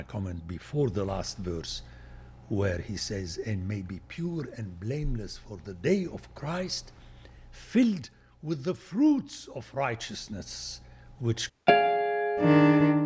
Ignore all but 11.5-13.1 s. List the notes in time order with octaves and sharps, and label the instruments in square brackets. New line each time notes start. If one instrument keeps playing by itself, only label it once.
[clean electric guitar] G#4 D5 F5
[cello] D#3 D4